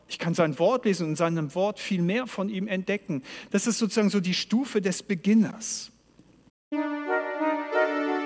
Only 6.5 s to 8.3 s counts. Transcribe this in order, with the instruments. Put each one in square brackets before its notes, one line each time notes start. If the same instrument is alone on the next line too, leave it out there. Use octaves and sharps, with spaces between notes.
[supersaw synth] D4 [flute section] D#4
[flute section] F#4 A#4 D#5
D#4
[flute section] F#4 A#4 D#5 [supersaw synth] A4
[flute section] F#4